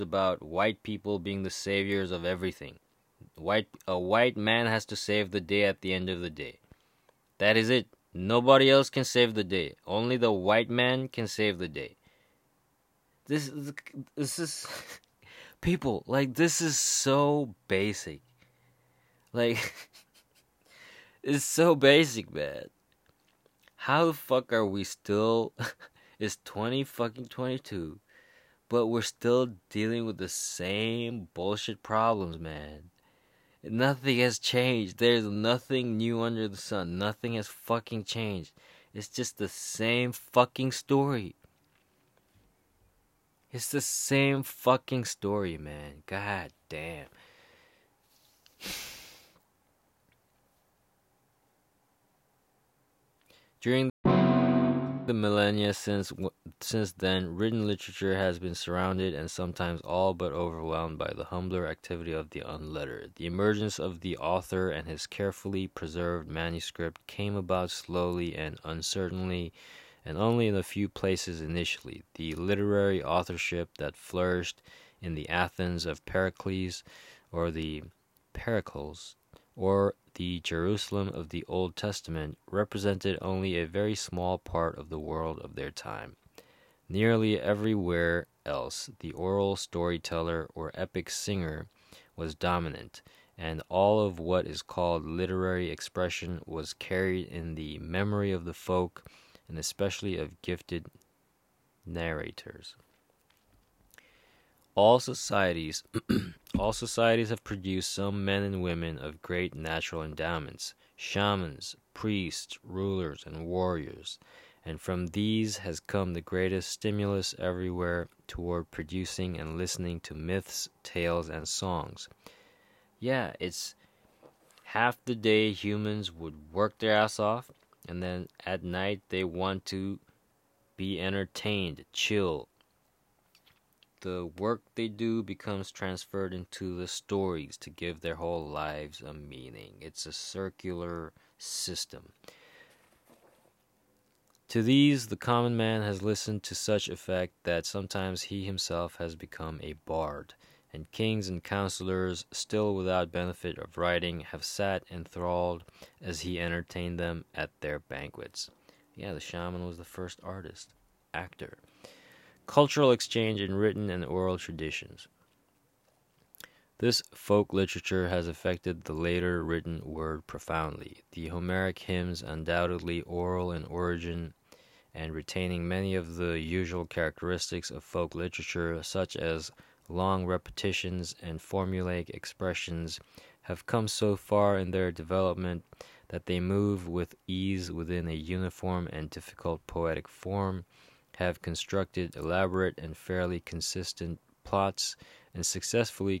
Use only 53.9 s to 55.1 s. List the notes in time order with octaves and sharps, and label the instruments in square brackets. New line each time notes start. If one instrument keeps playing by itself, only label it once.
[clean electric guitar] F#2 B3 E4 [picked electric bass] C#3 C4 [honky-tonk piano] F#3 C6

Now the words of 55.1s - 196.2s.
the millennia since since then, written literature has been surrounded and sometimes all but overwhelmed by the humbler activity of the unlettered. The emergence of the author and his carefully preserved manuscript came about slowly and uncertainly, and only in a few places initially. The literary authorship that flourished in the Athens of Pericles, or the Pericles, or the Jerusalem of the Old Testament represented only a very small part of the world of their time. Nearly everywhere else, the oral storyteller or epic singer was dominant, and all of what is called literary expression was carried in the memory of the folk, and especially of gifted narrators. All societies all societies have produced some men and women of great natural endowments, shamans, priests, rulers, and warriors, and from these has come the greatest stimulus everywhere toward producing and listening to myths, tales, and songs. Yeah, it's half the day humans would work their ass off, and then at night they want to be entertained, chill, the work they do becomes transferred into the stories to give their whole lives a meaning. It's a circular system. To these, the common man has listened to such effect that sometimes he himself has become a bard, and kings and counselors, still without benefit of writing, have sat enthralled as he entertained them at their banquets. Yeah, the shaman was the first artist, actor cultural exchange in written and oral traditions. This folk literature has affected the later written word profoundly. The Homeric hymns, undoubtedly oral in origin and retaining many of the usual characteristics of folk literature, such as long repetitions and formulaic expressions, have come so far in their development that they move with ease within a uniform and difficult poetic form, have constructed elaborate and fairly consistent plots, and successfully